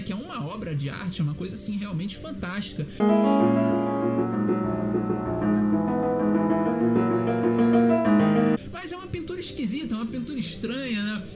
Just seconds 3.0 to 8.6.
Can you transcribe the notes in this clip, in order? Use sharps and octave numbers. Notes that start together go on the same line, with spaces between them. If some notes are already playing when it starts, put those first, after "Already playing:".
Already playing: G#3 A#3
E4
C#4
A#2
E4
A#2
C#4
A#2
F#3
G#2
F#3
A#1
G#2
F#3
F#3
A#1
G#2
G#2
E3
B3
B3
G#2
E3
E3
A#3
A#2
F#3
A#2
A#3
A#2
A#3
A#3
E4
G#2
D#3
A#3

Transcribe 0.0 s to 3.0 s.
Que é uma obra de arte, uma coisa assim realmente fantástica.